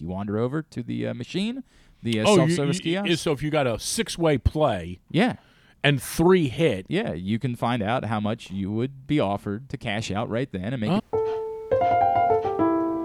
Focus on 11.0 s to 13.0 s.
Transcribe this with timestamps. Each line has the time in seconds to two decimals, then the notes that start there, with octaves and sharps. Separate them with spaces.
11.13 A4
11.71 C5
11.81 F5
11.91 F5
12.01 G5
12.15 F5
12.30 A4
12.44 G4
12.59 E4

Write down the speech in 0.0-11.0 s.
You wander over to the uh, machine, the uh, Oh, self-service you- kiosk. So if you got a six-way play yeah. And three hit, Yeah, you can find out how much you would be offered to cash out right then and make Oh.